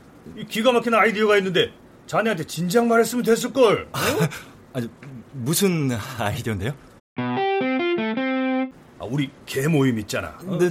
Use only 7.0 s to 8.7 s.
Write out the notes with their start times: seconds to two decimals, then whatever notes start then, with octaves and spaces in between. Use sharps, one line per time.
7.18 B2
7.37 G4
7.61 C4
7.79 F4
7.98 A3
8.17 C4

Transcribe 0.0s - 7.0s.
이 기가 막힌 아이디어가 있는데 자네한테 진작 말했으면 됐을 걸. 어? 아니, 무슨 아이디어인데요?